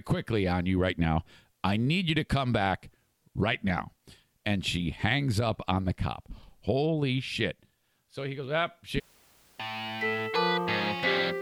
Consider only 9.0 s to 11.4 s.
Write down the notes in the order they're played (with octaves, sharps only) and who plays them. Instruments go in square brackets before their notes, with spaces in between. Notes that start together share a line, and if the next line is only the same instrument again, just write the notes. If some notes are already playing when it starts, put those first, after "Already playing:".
[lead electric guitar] A2
[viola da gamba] A4 [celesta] B6
[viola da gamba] F3 [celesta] A#4 A5 D6 [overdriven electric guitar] B4
[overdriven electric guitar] G#2 [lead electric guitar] C#4
[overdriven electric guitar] F2 G3 [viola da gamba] G4 [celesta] C5 B6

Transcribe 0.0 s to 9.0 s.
quickly on you right now. I need you to come back right now and she hangs up on the cop. Holy shit. So he goes, "Up, she